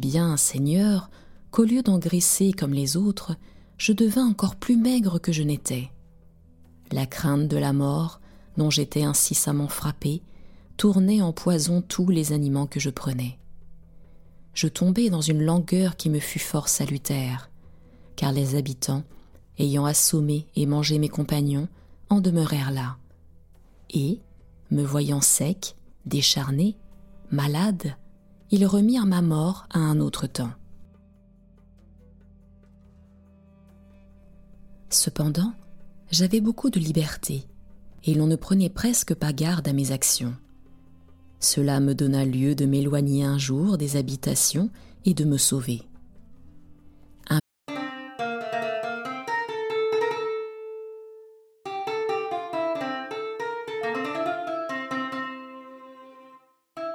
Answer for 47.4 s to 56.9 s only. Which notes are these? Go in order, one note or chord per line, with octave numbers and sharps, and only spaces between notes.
D4
C4
A#3
A3
A#3
A3
A#3
C4
A#4
A4
A4
A4
A#4
A4
G4
A4
G4
F4
E4
D4
C4
A4
A#4
A4
A#3
C4
D4
E4
F4
E4
C4
C4
C4
E4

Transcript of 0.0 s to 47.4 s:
bien, Seigneur, qu'au lieu d'engraisser comme les autres, je devins encore plus maigre que je n'étais. La crainte de la mort, dont j'étais incessamment frappé, tournait en poison tous les aliments que je prenais. Je tombai dans une langueur qui me fut fort salutaire, car les habitants, ayant assommé et mangé mes compagnons, en demeurèrent là. Et, me voyant sec, décharné, malade, ils remirent ma mort à un autre temps. Cependant, j'avais beaucoup de liberté, et l'on ne prenait presque pas garde à mes actions. Cela me donna lieu de m'éloigner un jour des habitations et de me sauver. Un